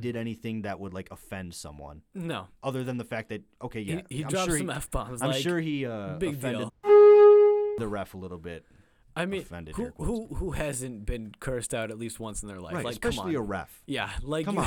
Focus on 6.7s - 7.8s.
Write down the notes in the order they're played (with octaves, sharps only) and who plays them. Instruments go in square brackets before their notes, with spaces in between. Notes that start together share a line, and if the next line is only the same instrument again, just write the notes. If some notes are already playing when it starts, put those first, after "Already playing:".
[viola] G#4